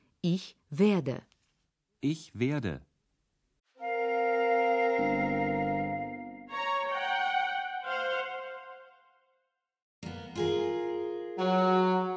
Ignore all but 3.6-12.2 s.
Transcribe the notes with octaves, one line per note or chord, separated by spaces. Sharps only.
C4 A#4 F5
G1
C#5 A#5
F#5 G5
C5 F5 F#5
A#3 B3
F4 G#4 A#4
F#3